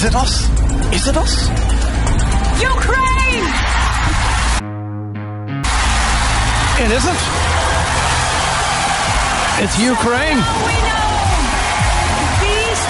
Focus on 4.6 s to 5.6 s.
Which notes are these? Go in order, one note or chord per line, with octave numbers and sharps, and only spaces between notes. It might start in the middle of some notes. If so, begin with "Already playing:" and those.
Already playing: G#2
G#2
C#3